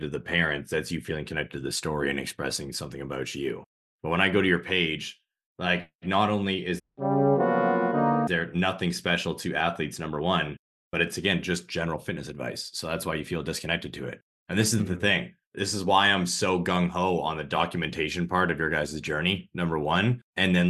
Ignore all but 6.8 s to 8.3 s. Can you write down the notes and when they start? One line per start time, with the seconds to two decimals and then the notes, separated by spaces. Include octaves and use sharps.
6.99 C#3 G3
7.37 F3 F#3 A#3 B3 F4 F#4
7.93 D3 A#3 D#4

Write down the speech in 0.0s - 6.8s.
to the parents, that's you feeling connected to the story and expressing something about you. But when I go to your page, like not only is